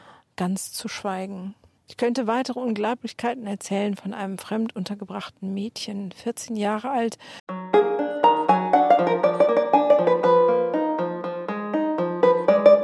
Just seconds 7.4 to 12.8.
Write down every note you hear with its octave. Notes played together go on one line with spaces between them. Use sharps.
F#3
A#3 G#4
D4
D#3 A#5
F#3 G#5
D4 F#5
F5
F3
A#4
F3 D5
D5
A#3
D5
D4 G#5
D5
F3
B4
F3 B4
A#3
D#4
F3
F3
G#3
D#4
F3
F3 B4
G#3 D5
D5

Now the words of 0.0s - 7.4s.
ganz zu schweigen. Ich könnte weitere Unglaublichkeiten erzählen von einem fremd untergebrachten Mädchen, 14 Jahre alt,